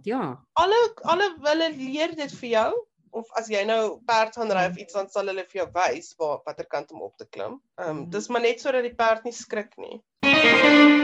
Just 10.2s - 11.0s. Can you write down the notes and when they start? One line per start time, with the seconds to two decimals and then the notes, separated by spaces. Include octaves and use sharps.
10.24 C#4
10.33 D#4
10.43 A#3
10.53 C5
10.63 D4